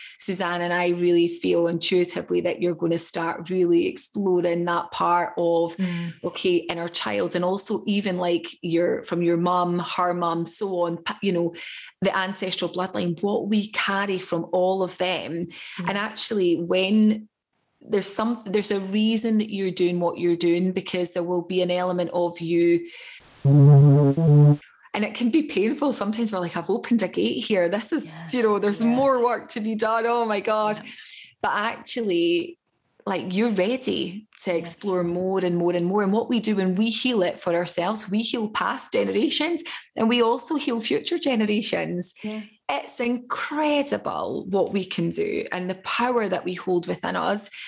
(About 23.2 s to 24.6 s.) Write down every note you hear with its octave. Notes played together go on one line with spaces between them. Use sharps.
C#3
D3
C#3
D3
C#3
D3
C#3
D3
C#3
E3
D3